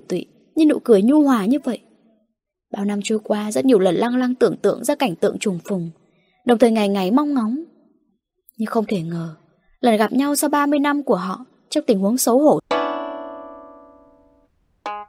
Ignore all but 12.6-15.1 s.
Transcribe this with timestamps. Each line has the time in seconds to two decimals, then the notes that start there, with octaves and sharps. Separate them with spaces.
12.71 B3 C#4 D4 E4
14.86 G#3